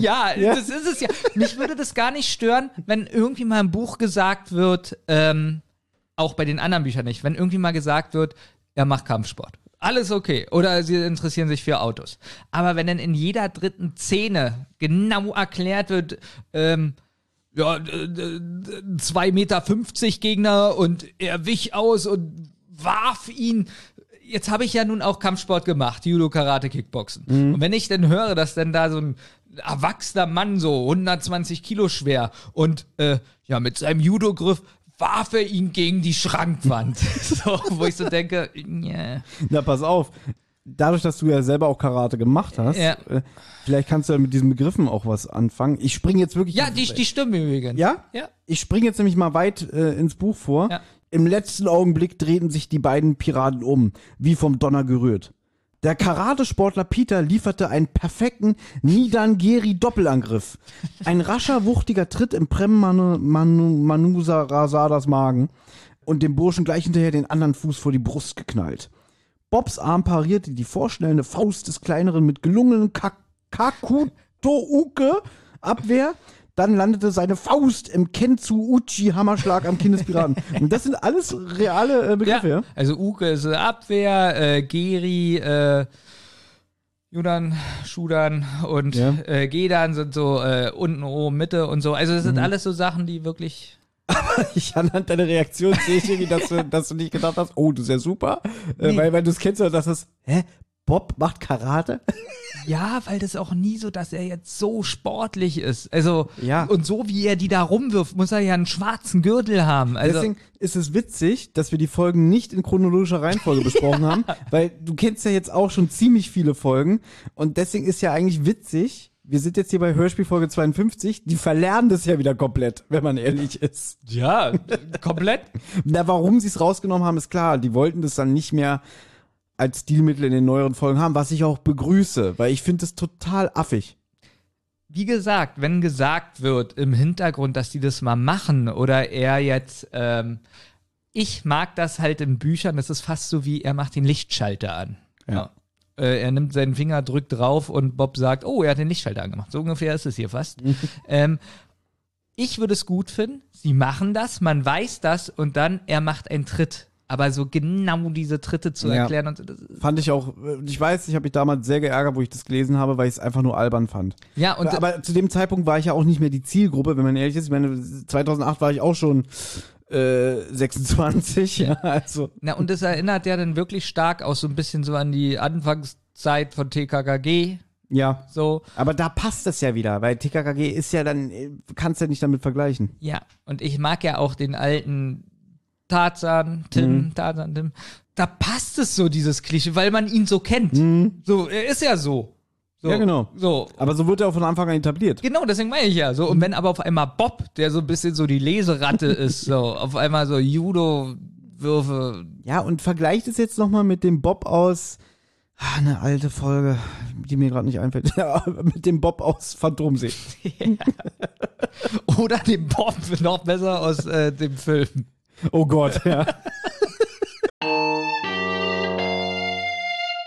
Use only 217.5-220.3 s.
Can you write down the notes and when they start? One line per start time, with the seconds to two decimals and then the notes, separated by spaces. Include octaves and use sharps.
217.62 D#3 A5
218.24 F#2 G4
218.99 F5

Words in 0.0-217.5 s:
Ja, das ist es ja. Mich würde das gar nicht stören, wenn irgendwie mal im Buch gesagt wird, ähm, auch bei den anderen Büchern nicht, wenn irgendwie mal gesagt wird, er macht Kampfsport. Alles okay. Oder sie interessieren sich für Autos. Aber wenn dann in jeder dritten Szene genau erklärt wird, ähm, ja, d- 2,50 Meter Gegner und er wich aus und warf ihn. Jetzt habe ich ja nun auch Kampfsport gemacht, Judo, Karate, Kickboxen. Und wenn ich dann höre, dass dann da so ein erwachsener Mann so 120 Kilo schwer und äh, ja mit seinem Judo-Griff warf er ihn gegen die Schrankwand. so, wo ich so denke, yeah. Na, pass auf. Dadurch, dass du ja selber auch Karate gemacht hast, Ja. äh, vielleicht kannst du ja mit diesen Begriffen auch was anfangen. Ich springe jetzt wirklich. Ja, die, die stimmen übrigens. Ja? Ja. Ich springe jetzt nämlich mal weit äh, ins Buch vor. Ja. Im letzten Augenblick drehten sich die beiden Piraten um, wie vom Donner gerührt. Der Karatesportler Peter lieferte einen perfekten Nidangeri-Doppelangriff. Ein rascher, wuchtiger Tritt im Prem Manu, Manu, Manusa Rasadas Magen und dem Burschen gleich hinterher den anderen Fuß vor die Brust geknallt. Bobs Arm parierte die vorschnellende Faust des Kleineren mit gelungenen Ka- Kakutouke Abwehr. Dann landete seine Faust im Kenzu Uchi Hammerschlag am Kinn des Piraten. Und das sind alles reale äh, Begriffe, ja? Also Uke ist Abwehr, äh, Geri, äh, Judan, Schudan und Ja. äh, Gedan sind so äh, unten, oben, Mitte und so. Also das Mhm. sind alles so Sachen, die wirklich. Ich anhand deiner Reaktion sehe ich irgendwie, dass du, dass du nicht gedacht hast, oh, das ist ja super. Äh, Nee. weil, weil du es kennst, dass das, hä? Bob macht Karate? Ja, weil das auch nie so, dass er jetzt so sportlich ist. Also, Ja. und so wie er die da rumwirft, muss er ja einen schwarzen Gürtel haben. Also, Deswegen ist es witzig, dass wir die Folgen nicht in chronologischer Reihenfolge besprochen haben, weil du kennst ja jetzt auch schon ziemlich viele Folgen und deswegen ist ja eigentlich witzig, wir sind jetzt hier bei Hörspielfolge 52, die verlernen das ja wieder komplett, wenn man ehrlich ist. ja, komplett. Na, warum sie es rausgenommen haben, ist klar. Die wollten das dann nicht mehr als Stilmittel in den neueren Folgen haben, was ich auch begrüße, weil ich finde es total affig. Wie gesagt, wenn gesagt wird im Hintergrund, dass die das mal machen oder er jetzt, ähm, ich mag das halt in Büchern, das ist fast so wie, er macht den Lichtschalter an. Ja. Äh, er nimmt seinen Finger, drückt drauf und Bob sagt, oh, er hat den Lichtschalter angemacht. So ungefähr ist es hier fast. ähm, ich würde es gut finden, sie machen das, man weiß das und dann er macht einen Tritt. Aber so genau diese Tritte zu Ja. erklären und so, das Fand ich auch, ich weiß, ich habe mich damals sehr geärgert, wo ich das gelesen habe, weil ich es einfach nur albern fand. ja und aber zu dem Zeitpunkt war ich ja auch nicht mehr die Zielgruppe, wenn man ehrlich ist. Ich meine, 2008 war ich auch schon äh, 26, ja, also. Na, und das erinnert ja dann wirklich stark auch so ein bisschen so an die Anfangszeit von TKKG. Ja, So, aber da passt es ja wieder, weil TKKG ist ja dann, äh, kannst ja nicht damit vergleichen. ja. Und ich mag ja auch den alten Tarzan, Tim, Mhm. Tarzan, Tim. Da passt es so, dieses Klischee, weil man ihn so kennt. So, er ist ja so. So. Mhm. Ja, genau. So. Aber so wird er auch von Anfang an etabliert. Genau, deswegen meine ich ja so. Und wenn aber auf einmal Bob, der so ein bisschen so die Leseratte ist, so, auf einmal so Judo-Würfe. Ja, und vergleicht es jetzt nochmal mit dem Bob aus, ah, eine alte Folge, die mir gerade nicht einfällt, ja, mit dem Bob aus Phantomsee. Oder den Bob noch besser aus äh, dem Film. Oh Gott, ja.